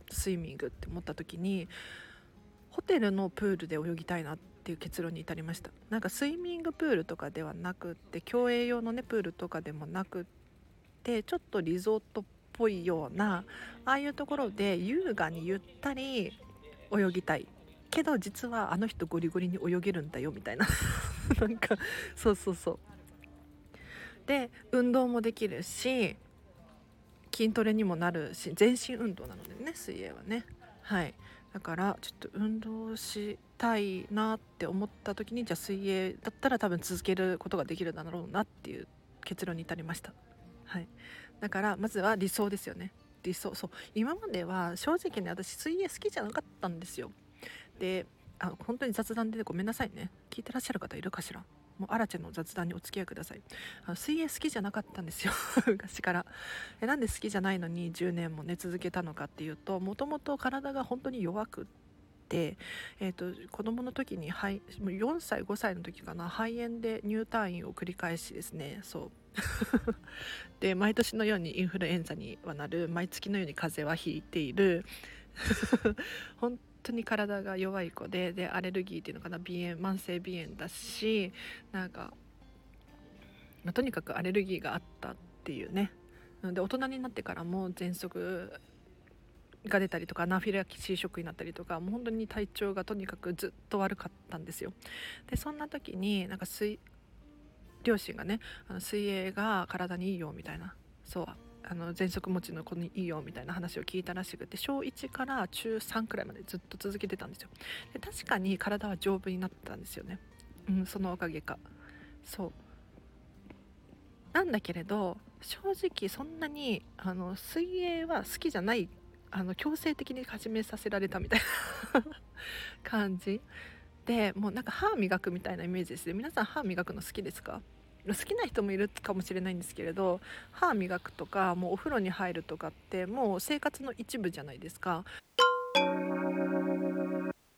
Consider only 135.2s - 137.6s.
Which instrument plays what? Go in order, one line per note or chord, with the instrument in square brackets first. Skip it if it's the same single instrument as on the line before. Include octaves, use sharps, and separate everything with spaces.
[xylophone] B4 C6 F6
[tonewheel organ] F#3 C#4 D#4 [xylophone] C#5 A5 D7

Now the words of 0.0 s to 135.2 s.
スイミングって思った時にホテルのプールで泳ぎたいなっていう結論に至りました。なんかスイミングプールとかではなくって競泳用のねプールとかでもなくってちょっとリゾートっぽいようなああいうところで優雅にゆったり泳ぎたい。けど実はあの人ゴリゴリに泳げるんだよみたいな。なんかそうそうそう。で運動もできるし筋トレにもなるし全身運動なのでね水泳はね。はい。だからちょっと運動したいなって思った時にじゃあ水泳だったら多分続けることができるだろうなっていう結論に至りました。はい。だからまずは理想ですよね。理想そう。今までは正直ね私水泳好きじゃなかったんですよ。であ本当に雑談でごめんなさいね。聞いてらっしゃる方いるかしら？もうアラチェの雑談にお付き合いください。あの水泳好きじゃなかったんですよ。昔から。えなんで好きじゃないのに10年も寝続けたのかっていうともともと体が本当に弱くっ て、えーと、子供の時に肺4歳5歳の時かな肺炎で入退院を繰り返しですね。そう。で毎年のようにインフルエンザにはなる毎月のように風邪はひいている。本当に体が弱い子ででアレルギーっていうのかな鼻炎慢性鼻炎だしなんか、まあ、とにかくアレルギーがあったっていうね。で大人になってからも喘息が出たりとかアナフィラキシーショックになったりとかもう本当に体調がとにかくずっと悪かったんですよ。でそんな時になんか水両親がねあの水泳が体にいいよみたいなそう あの喘息持ちの子にいいよみたいな話を聞いたらしくて小1から中3くらいまでずっと続けてたんですよ。で確かに体は丈夫になったんですよね。うんそのおかげか。そう。なんだけれど正直そんなにあの水泳は好きじゃないあの強制的に始めさせられたみたいな感じ。でもうなんか歯磨くみたいなイメージですね。皆さん歯磨くの好きですか？好きな人もいるかもしれないんですけれど歯磨くとかもうお風呂に入るとかってもう生活の一部じゃないですか。